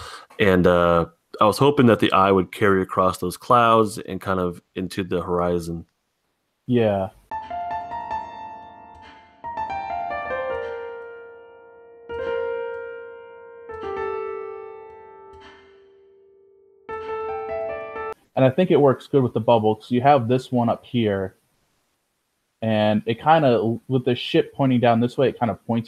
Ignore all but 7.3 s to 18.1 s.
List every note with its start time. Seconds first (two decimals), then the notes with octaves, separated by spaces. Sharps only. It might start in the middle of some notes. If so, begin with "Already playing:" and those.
7.31 A5
7.50 F5
7.71 A5
7.91 A#5
8.11 A5
9.44 A#5
9.57 A5
9.70 G5
9.90 F5
10.10 D5
10.25 D5
10.30 C5
10.50 A#4
12.09 A#4
12.19 C5
12.27 A#4
13.69 A4
13.83 G4
13.97 A4
16.89 A4
17.08 A4
17.29 G5
17.49 E5
17.69 D5
17.96 A4